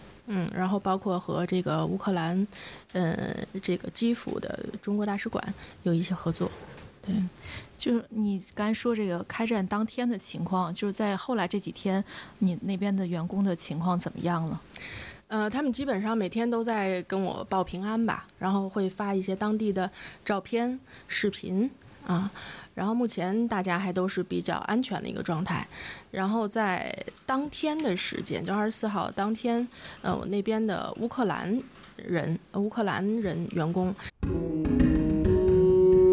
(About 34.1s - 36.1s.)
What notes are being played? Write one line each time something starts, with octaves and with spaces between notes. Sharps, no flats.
C#4
F#3
E3
D#3
C#3 B3
D#3 C#4
A3
G#3
F#3 G#3
E3
E3
D#3